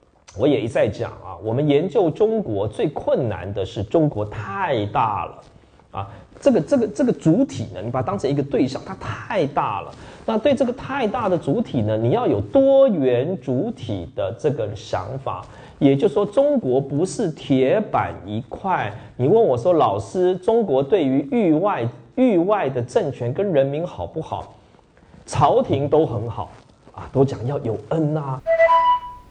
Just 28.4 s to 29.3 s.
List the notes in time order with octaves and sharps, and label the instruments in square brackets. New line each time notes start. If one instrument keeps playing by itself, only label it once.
[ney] E5
E5
B5